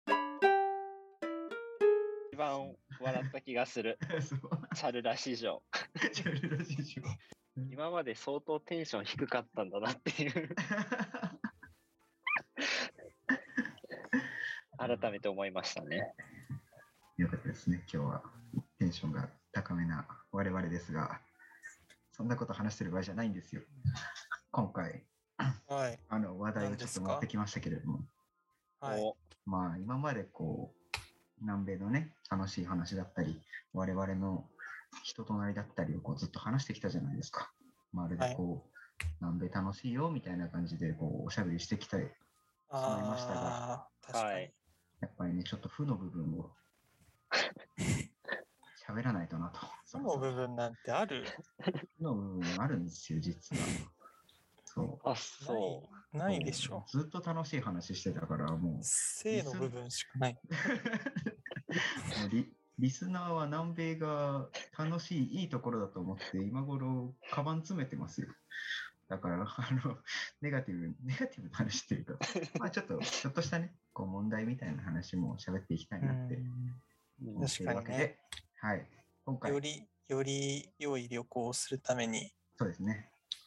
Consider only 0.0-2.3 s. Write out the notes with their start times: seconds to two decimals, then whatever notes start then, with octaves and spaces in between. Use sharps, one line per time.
0.07 D4 C#5 D#5 B5
0.42 G4 G5
1.22 E4 D5
1.51 A#4
1.81 G#4 A4